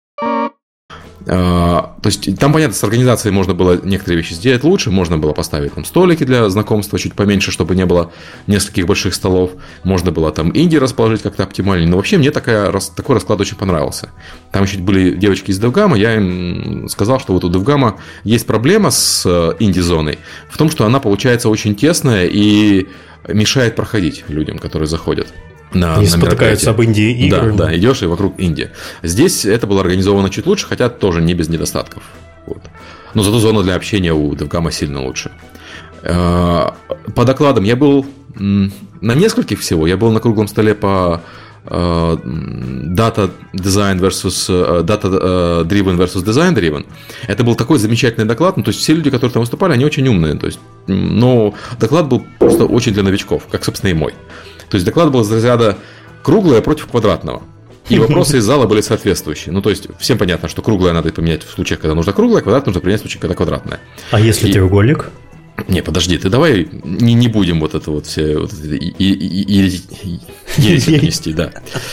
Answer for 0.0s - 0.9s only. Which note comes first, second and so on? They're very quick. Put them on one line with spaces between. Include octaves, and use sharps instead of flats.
D5 A#3 C#4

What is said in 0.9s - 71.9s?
А, то есть там, понятно, с организацией можно было некоторые вещи сделать лучше, можно было поставить там столики для знакомства чуть поменьше, чтобы не было нескольких больших столов, можно было там инди расположить как-то оптимальнее, но вообще мне такая, такой расклад очень понравился. Там еще были девочки из DevGAMM а, я им сказал, что вот у DevGAMM а есть проблема с э, инди-зоной в том, что она получается очень тесная и мешает проходить людям, которые заходят на, на спотыкаются об инди-игры. Да, да, идешь и вокруг Индии. Здесь это было организовано чуть лучше, хотя тоже не без недостатков. Вот. Но зато зона для общения у Девгама сильно лучше. Э, по докладам я был на нескольких всего. Я был на круглом столе по Data Design versus Data Driven versus Design Driven. Это был такой замечательный доклад. Ну, то есть все люди, которые там выступали, они очень умные. То есть, но доклад был просто очень для новичков, как, собственно, и мой. То есть доклад был из разряда круглое против квадратного. И вопросы из зала были соответствующие. Ну, то есть, всем понятно, что круглое надо поменять в случаях, когда нужно круглое, квадрат нужно принять в случае, когда квадратное. А если и... треугольник? Не, подожди, ты давай не, не будем вот это вот все вот это, и, и, и, нести, да.